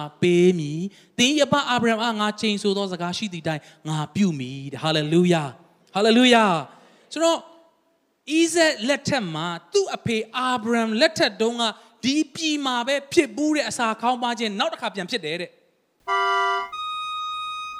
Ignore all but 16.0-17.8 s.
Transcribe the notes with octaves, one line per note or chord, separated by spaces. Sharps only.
G4 F5 B5
D#6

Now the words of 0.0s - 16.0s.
ပေးမိတင်ရပါအာဗြဟံအားငါချိန်ဆိုသောစကားရှိသည့်တိုင်ငါပြုမိဟာလေလုယာဟာလေလုယာဆိုတော့ဣဇက်လက်ထက်မှာသူ့အဖေအာဗြဟံလက်ထက်တုန်းကဒီပြည်မှာပဲဖြစ်ဘူးတဲ့အစာခေါင်းပါခြင်းနောက်တစ်ခါပြန်ဖြစ်တယ်တဲ့